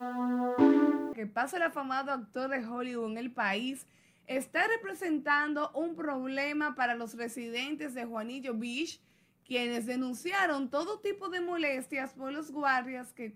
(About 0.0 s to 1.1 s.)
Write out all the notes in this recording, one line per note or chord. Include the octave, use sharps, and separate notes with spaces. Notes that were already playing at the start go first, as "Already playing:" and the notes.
Already playing: B3
C#4 D4 E4 G#4